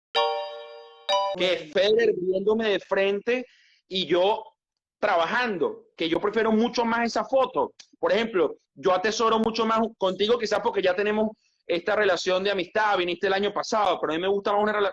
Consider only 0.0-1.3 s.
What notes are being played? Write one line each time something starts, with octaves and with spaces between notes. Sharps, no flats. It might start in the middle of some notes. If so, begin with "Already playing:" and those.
A#4 D5 G5 A#5 C#6
D5 G5 B5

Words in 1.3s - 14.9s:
que es Federer viéndome de frente y yo trabajando, que yo prefiero mucho más esa foto. Por ejemplo, yo atesoro mucho más contigo, quizás porque ya tenemos esta relación de amistad, viniste el año pasado, pero a mí me gusta más una,